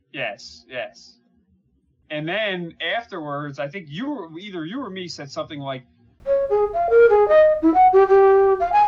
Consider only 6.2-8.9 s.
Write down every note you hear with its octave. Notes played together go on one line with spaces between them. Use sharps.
C#5
G#4
F5
A#4
G#4
D#5
E4
F#5
G4
G4
F5
G#5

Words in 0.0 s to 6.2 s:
Yes. Yes. And then afterwards, I think you were either you or me said something like,